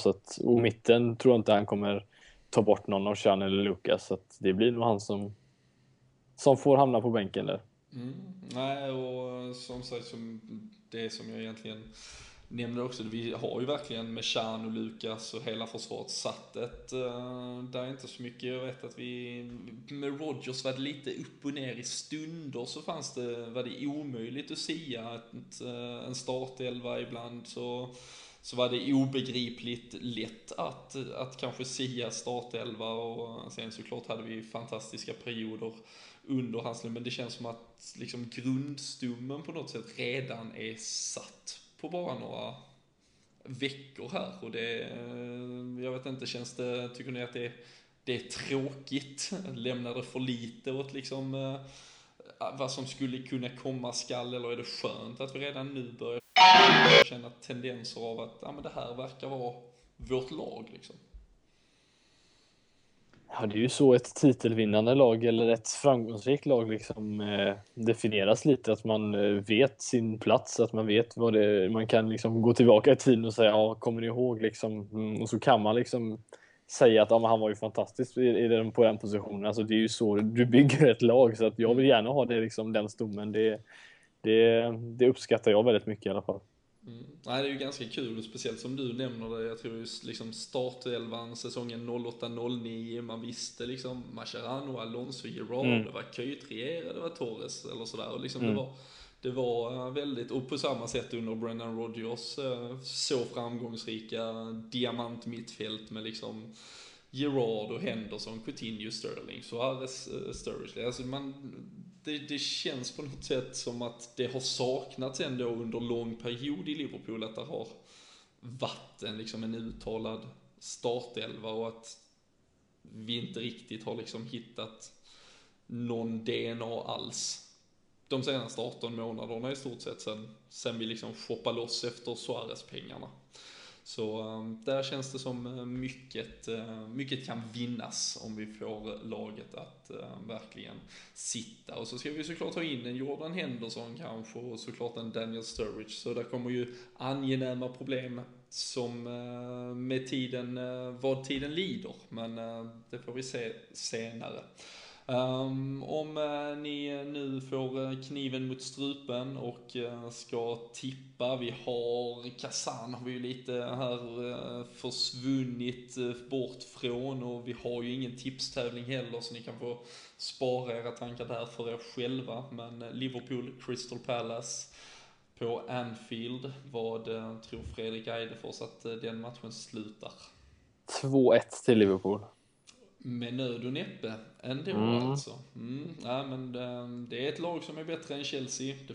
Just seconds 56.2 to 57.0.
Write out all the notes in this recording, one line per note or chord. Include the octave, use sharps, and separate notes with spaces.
F#5 A#5
F3 G3
D#2
B4 C#5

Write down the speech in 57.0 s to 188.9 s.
känna tendenser av att ja, men det här verkar vara vårt lag liksom? Ja, det är ju så ett titelvinnande lag eller ett framgångsrikt lag liksom eh, definieras lite. Att man eh, vet sin plats, att man vet vad det är. Man kan liksom gå tillbaka i tiden och säga ja, kommer ni ihåg liksom? Mm, och så kan man liksom säga att ja, han var ju fantastisk i, i den, på den positionen. Alltså, det är ju så du bygger ett lag så att jag vill gärna ha det, liksom, den stommen. Det, det, det uppskattar jag väldigt mycket i alla fall. Mm. Nej, det är ju ganska kul, speciellt som du nämner det. Jag tror just liksom startelvan säsongen 08-09, man visste liksom Mascherano, Alonso, Gerard, mm. det var Köjtrier, det var Torres eller sådär. Och liksom mm. det var det var eh, väldigt, och på samma sätt under Brennan Rodgers eh, så framgångsrika diamantmittfält med liksom Gerard och Henderson, Coutinho, Sterling, Suarez, eh, Sturridge. Alltså man, det, det, känns på något sätt som att det har saknats ändå under lång period i Liverpool att det har varit en, liksom en uttalad startelva och att vi inte riktigt har liksom hittat någon DNA alls de senaste 18 månaderna i stort sett sen, sen vi liksom shoppade loss efter Suarez-pengarna. Så um, där känns det som eh, mycket, eh, mycket kan vinnas om vi får laget att eh, verkligen sitta. Och så ska vi såklart ha in en Jordan Henderson kanske och såklart en Daniel Sturridge. Så där kommer ju angenäma problem som med tiden, vad tiden lider. Men det får vi se senare. Um, om uh, ni nu får eh, kniven mot strupen och uh, ska tippa, vi har Kazan har vi ju lite här försvunnit bort från och vi har ju ingen tipstävling heller så ni kan få spara era tankar där för er själva. Men Liverpool, Crystal Palace på Anfield, vad tror Fredrik Eidefors att den matchen slutar? 2-1 till Liverpool med nöd och näppe ändå mm. alltså. Mm, ja, men det, ehm, det, är ett lag som är bättre än Chelsea, det